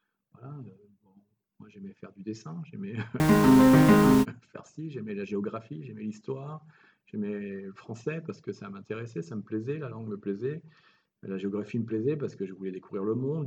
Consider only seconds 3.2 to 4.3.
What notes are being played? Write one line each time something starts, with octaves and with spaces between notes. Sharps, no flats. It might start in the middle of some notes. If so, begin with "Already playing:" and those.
Already playing: D#3
G#3
C3
C4
D#3
G#3
C3